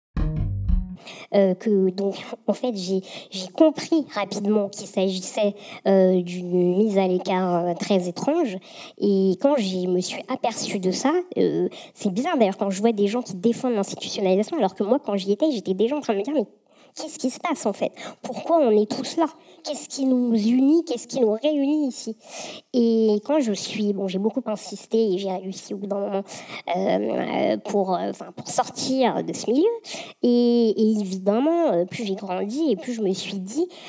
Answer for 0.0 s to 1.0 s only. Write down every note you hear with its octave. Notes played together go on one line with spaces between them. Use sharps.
D#3
G1
F#3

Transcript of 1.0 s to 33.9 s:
Euh, que donc en fait j'ai compris rapidement qu'il s'agissait euh, d'une mise à l'écart euh, très étrange. Et quand je me suis aperçue de ça c'est bizarre d'ailleurs quand je vois des gens qui défendent l'institutionnalisation alors que moi quand j'y étais j'étais déjà en train de me dire mais qu'est-ce qui se passe en fait? Pourquoi on est tous là? Qu'est-ce qui nous unit? Qu'est-ce qui nous réunit ici? Et quand je suis, bon, j'ai beaucoup insisté et j'ai réussi au bout d'un moment euh, pour, euh, enfin, pour sortir de ce milieu. Et, évidemment, euh, plus j'ai grandi et plus je me suis dit,